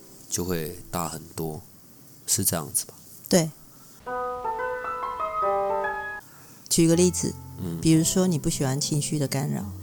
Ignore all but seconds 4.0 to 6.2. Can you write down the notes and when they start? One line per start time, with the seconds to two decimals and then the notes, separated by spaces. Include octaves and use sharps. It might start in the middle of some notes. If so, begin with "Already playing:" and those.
4.06 B3
4.44 A4
4.59 B4
4.84 E6
5.03 C6
5.20 D#5
5.42 G3
5.69 A4
5.84 G#5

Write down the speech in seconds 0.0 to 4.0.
就会大很多，是这样子吧？对，